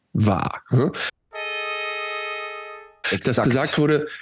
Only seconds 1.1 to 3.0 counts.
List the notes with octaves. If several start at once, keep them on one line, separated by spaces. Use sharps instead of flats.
G#4 A4 D#5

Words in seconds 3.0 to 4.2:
Dass gesagt wurde,